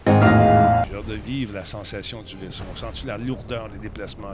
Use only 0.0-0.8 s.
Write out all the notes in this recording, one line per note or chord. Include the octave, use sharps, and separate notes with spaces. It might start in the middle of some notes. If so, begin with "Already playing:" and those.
G#2 D#3 G#3 C4 C5 F#5
A1 E2 A3 D#4 F#4 F5 A#6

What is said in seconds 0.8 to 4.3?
J'ai hâte de vivre la sensation du vaisseau. On sent-tu la lourdeur des déplacements?